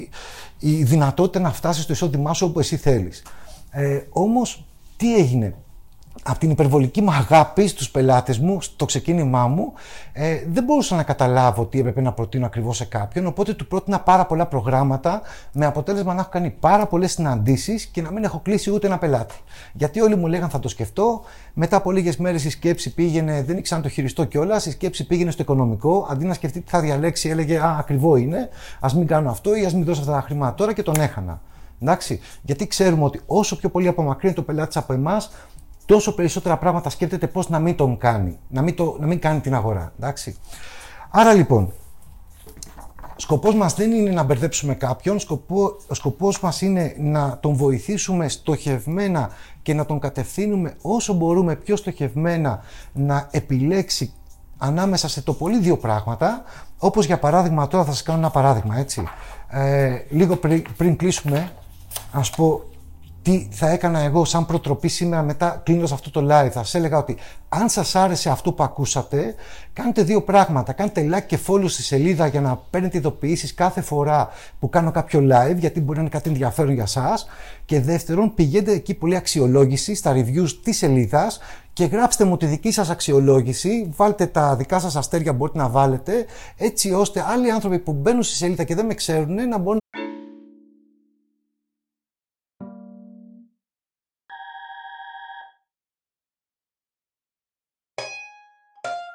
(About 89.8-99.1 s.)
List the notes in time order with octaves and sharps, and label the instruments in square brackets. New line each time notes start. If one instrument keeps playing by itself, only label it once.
[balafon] A3 D4 E4 F4 A4 C#5
[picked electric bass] G3 A#3
[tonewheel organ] G5 A#5 G#6
[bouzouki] G#5
F5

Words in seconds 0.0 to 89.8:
η δυνατότητα να φτάσεις στο εισόδημά σου όπου εσύ θέλεις. Ε, Όμως, τι έγινε; Από την υπερβολική μου αγάπη στους πελάτες μου, στο ξεκίνημά μου, ε, δεν μπορούσα να καταλάβω τι έπρεπε να προτείνω ακριβώς σε κάποιον, οπότε του πρότεινα πάρα πολλά προγράμματα, με αποτέλεσμα να έχω κάνει πάρα πολλές συναντήσεις και να μην έχω κλείσει ούτε ένα πελάτη. Γιατί όλοι μου λέγαν θα το σκεφτώ, μετά από λίγες μέρες η σκέψη πήγαινε, δεν ήξερα να το χειριστώ κιόλας, η σκέψη πήγαινε στο οικονομικό, αντί να σκεφτεί τι θα διαλέξει, έλεγε Α, ακριβό είναι, ας μην κάνω αυτό ή ας μην δώσω αυτά τα χρήματα τώρα και τον έχανα. Εντάξει, γιατί ξέρουμε ότι όσο πιο πολύ απομακρύνει το πελάτης από εμάς, τόσο περισσότερα πράγματα σκέφτεται πώς να μην τον κάνει, να μην, το, να μην κάνει την αγορά. Εντάξει. Άρα λοιπόν, σκοπός μας δεν είναι να μπερδέψουμε κάποιον, σκοπό, ο σκοπός μας είναι να τον βοηθήσουμε στοχευμένα και να τον κατευθύνουμε όσο μπορούμε πιο στοχευμένα να επιλέξει ανάμεσα σε το πολύ δύο πράγματα, όπως για παράδειγμα, τώρα θα σας κάνω ένα παράδειγμα, έτσι. Ε, λίγο πριν, πριν κλείσουμε, ας πω τι θα έκανα εγώ σαν προτροπή σήμερα μετά κλείνοντας αυτό το live. Θα σας έλεγα ότι αν σας άρεσε αυτό που ακούσατε, κάντε δύο πράγματα. Κάντε like και follow στη σελίδα για να παίρνετε ειδοποιήσεις κάθε φορά που κάνω κάποιο live, γιατί μπορεί να είναι κάτι ενδιαφέρον για εσά. Και δεύτερον, πηγαίνετε εκεί πολύ αξιολόγηση στα reviews της σελίδας και γράψτε μου τη δική σας αξιολόγηση, βάλτε τα δικά σας αστέρια που μπορείτε να βάλετε, έτσι ώστε άλλοι άνθρωποι που μπαίνουν στη σελίδα και δεν με ξέρουν να μπορούν